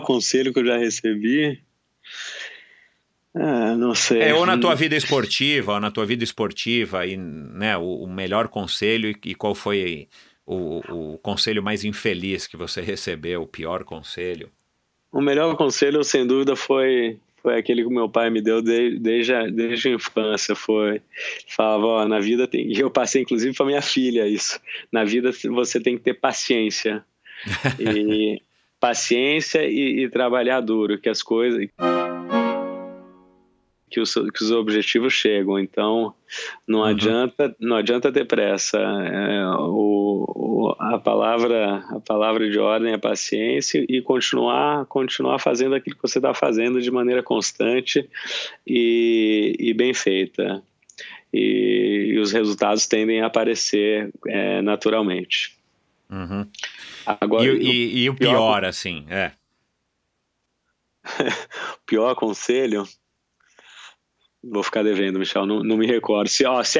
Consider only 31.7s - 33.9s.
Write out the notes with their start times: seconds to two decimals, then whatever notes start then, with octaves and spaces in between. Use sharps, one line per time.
31.80 F3 C4 D#5
32.30 F#3 A#3 C#4 C#5